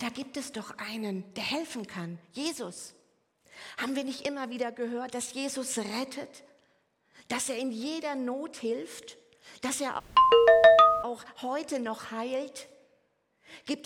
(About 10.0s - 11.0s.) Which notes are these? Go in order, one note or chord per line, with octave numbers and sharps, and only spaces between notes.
C6
A#4
E5
E5
D#6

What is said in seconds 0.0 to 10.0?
da gibt es doch einen, der helfen kann, Jesus. Haben wir nicht immer wieder gehört, dass Jesus rettet, dass er in jeder Not hilft, dass er